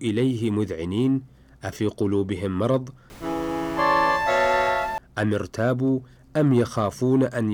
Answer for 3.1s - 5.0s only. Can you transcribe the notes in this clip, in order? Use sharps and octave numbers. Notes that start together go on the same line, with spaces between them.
C#3 E3
C#5 D5 A5 C6
B2 C#5 E5 F5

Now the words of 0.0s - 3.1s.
إليه مذعنين أفي قلوبهم مرض